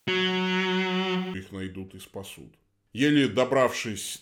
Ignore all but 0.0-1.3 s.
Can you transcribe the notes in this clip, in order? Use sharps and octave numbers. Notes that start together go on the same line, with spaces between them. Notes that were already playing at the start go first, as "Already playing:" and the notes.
F#3